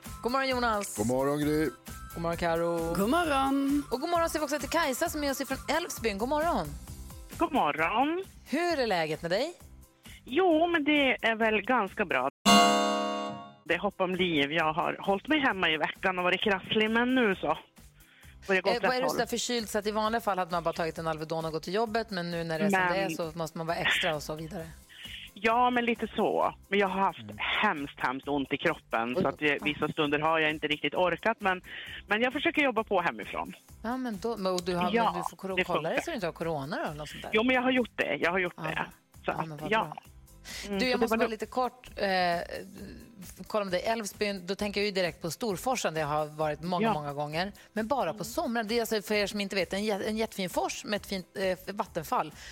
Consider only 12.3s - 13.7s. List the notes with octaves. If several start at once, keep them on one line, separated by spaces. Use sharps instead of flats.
G#3 C#4 D#4 B4 F5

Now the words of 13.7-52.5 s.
Det är hopp om liv. Jag har hållit mig hemma i veckan och varit krasslig, men nu så. Eh, vad är du så där förkyld så att i vanliga fall hade man bara tagit en Alvedon och gått till jobbet men nu när det är som Men- det är så måste man vara extra och så vidare. Ja, men lite så. Men jag har haft hemskt, hemskt ont i kroppen. Så att vissa stunder har jag inte riktigt orkat. Men, men jag försöker jobba på hemifrån. Ja, men då, men du, har, Ja, men du får kolla det så du inte har corona då, eller något sånt där. Jo, men jag har gjort det. Jag har gjort det. Så Ja, att, ja. Mm, Du, jag måste bara lite kort eh, kolla med dig. Älvsbyn, då tänker jag ju direkt på Storforsen där jag har varit många, Ja. många gånger. Men bara på somrarna. Det är alltså för er som inte vet en, en jättefin fors med ett fint eh, vattenfall.